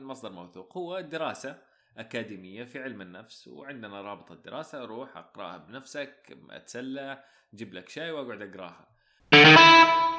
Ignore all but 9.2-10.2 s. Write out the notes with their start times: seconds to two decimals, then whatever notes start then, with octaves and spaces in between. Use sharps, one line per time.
9.33 D3
9.45 D#3
9.56 E4